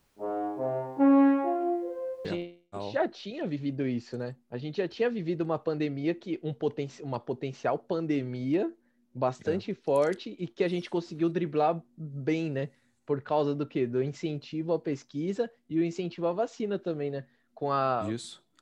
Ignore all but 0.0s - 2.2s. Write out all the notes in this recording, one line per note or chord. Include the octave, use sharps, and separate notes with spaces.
G#2
C3
C#4
F4
C5